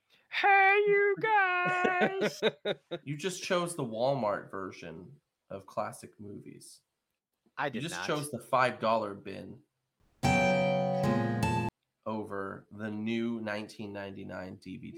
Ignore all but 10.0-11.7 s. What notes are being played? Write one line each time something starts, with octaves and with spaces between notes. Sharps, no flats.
C#3 F#3 B3 G5
A#2 F3 G#3
A5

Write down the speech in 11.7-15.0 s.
over the new 1999 DVD.